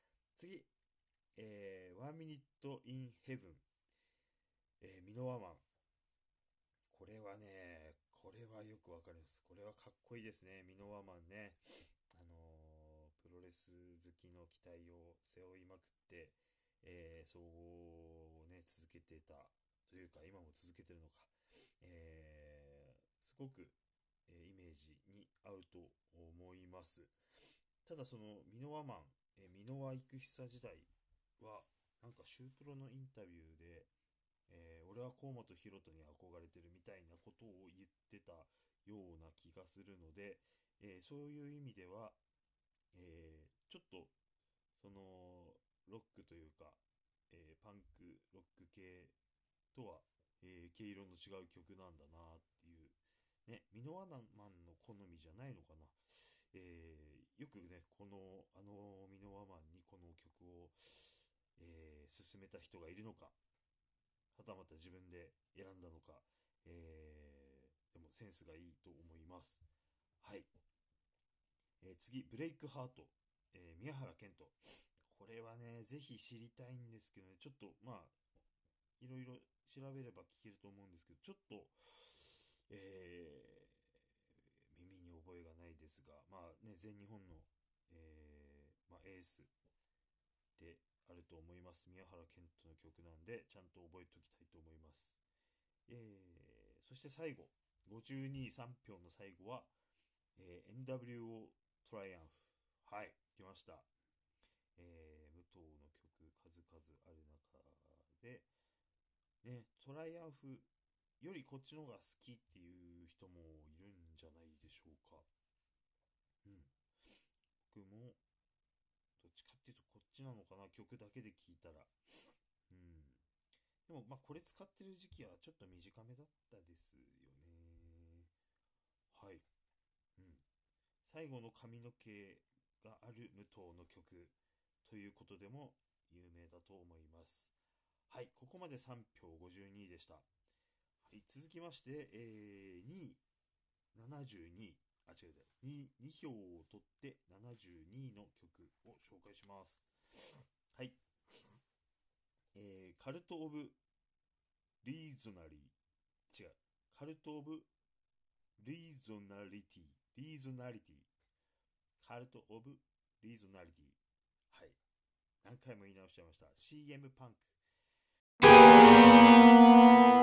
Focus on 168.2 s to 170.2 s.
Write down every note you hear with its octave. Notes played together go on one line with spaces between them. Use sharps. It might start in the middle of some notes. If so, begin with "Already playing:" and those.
A#3 B3 G4 G#4 B4 G#5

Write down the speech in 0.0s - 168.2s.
次、えー、One Minute in Heaven、えー、ミノワマン。これはね、これはよくわかります。これはかっこいいですね。ミノワマンね。あのー、プロレス好きの期待を背負いまくって、えー、総合をね、続けてたというか、今も続けてるのか。えー、すごく、えイメージに合うと思います。ただその、ミノワマン、え、ミノワ育久時代は、なんかシュープロのインタビューで、えー、俺は河本ロ人に憧れてるみたいなことを言ってたような気がするので、えー、そういう意味では、えー、ちょっと、その、ロックというか、えパンク、ロック系とは、え毛色の違う曲なんだなっていう、ね、ミノワマンの好みじゃないのかな。えーよくね、この、あのミノワマンにこの曲を、えー進めた人がいるのか、はたまた自分で選んだのか、えー、でもセンスがいいと思います。はい。えー、次、ブレイクハート、えー、宮原健人。これはね、ぜひ知りたいんですけどね、ちょっと、まあ、いろいろ調べれば聞けると思うんですけど、ちょっと、えー、耳に覚えがないですが、まあね、全日本の、えー、まあ、エースであると思います。宮原健人の曲なんで、ちゃんと覚えておきたいと思います。えー、そして最後、52位、3票の最後は、えー、NWO トライアンフ。はい、来ました。えー、武藤の曲、数々ある中で、ね、トライアンフよりこっちの方が好きっていう人もいるんじゃないでしょうか。うん。僕も、どっちかっていうとこっちなのかな、曲だけで聴いたら。うん。でも、まあ、これ使ってる時期はちょっと短めだったですよね。はい。うん。最後の髪の毛がある無糖の曲ということでも有名だと思います。はい。ここまで3票52でした。続きまして、えー、2位、72。あ、違う違う。2、2票を取って72位の曲を紹介します。はい。えー、カルト・オブ・リーゾナリー。違う。カルト・オブ・リーゾナリティ。リーゾナリティ。カルト・オブ・リーゾナリティ。はい。何回も言い直しちゃいました。CM パンク。